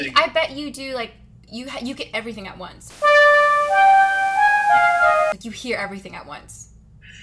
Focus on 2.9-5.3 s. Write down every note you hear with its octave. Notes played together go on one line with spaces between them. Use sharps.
D5
G5
G#5
F5
D#5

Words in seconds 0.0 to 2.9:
I bet you do like you ha- you get everything at once.